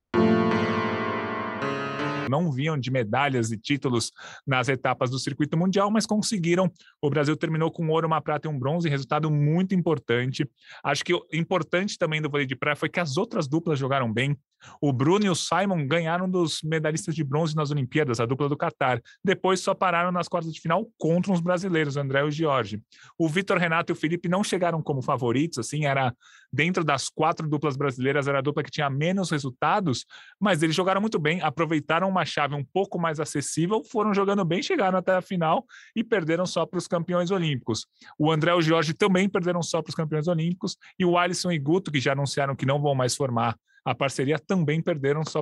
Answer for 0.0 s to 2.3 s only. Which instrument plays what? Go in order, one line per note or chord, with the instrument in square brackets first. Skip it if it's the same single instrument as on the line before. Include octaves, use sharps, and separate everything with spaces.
[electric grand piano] G2 [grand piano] A#2 F3 A3
[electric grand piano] G#2
C#3
D3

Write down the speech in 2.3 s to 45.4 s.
Não vinham de medalhas e títulos nas etapas do circuito mundial, mas conseguiram. O Brasil terminou com ouro, uma prata e um bronze, resultado muito importante. Acho que o importante também do vôlei de praia foi que as outras duplas jogaram bem. O Bruno e o Simon ganharam dos medalhistas de bronze nas Olimpíadas, a dupla do Catar. Depois só pararam nas quartas de final contra os brasileiros, o André e o Jorge. O Vitor Renato e o Felipe não chegaram como favoritos, assim, era dentro das quatro duplas brasileiras, era a dupla que tinha menos resultados, mas eles jogaram muito bem, aproveitaram uma chave um pouco mais acessível, foram jogando bem, chegaram até a final e perderam só para os campeões olímpicos. O André e o Jorge também perderam só para os campeões olímpicos e o Alisson e Guto, que já anunciaram que não vão mais formar a parceria também perderam só